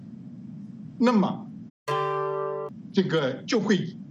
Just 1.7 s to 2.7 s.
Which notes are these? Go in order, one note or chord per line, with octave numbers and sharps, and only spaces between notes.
D3 G3 G4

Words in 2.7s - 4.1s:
这个就会